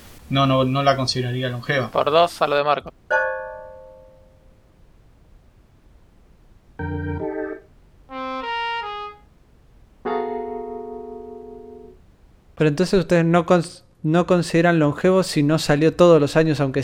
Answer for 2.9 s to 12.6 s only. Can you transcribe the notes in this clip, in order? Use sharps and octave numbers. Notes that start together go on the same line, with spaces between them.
C5 D5 D#5 A5 C#6 D6
F2 D3 A#4 G5
D#4 G4 A4
C4
A#4
G#4
B3 F#4 G#4 A4 F5 A#5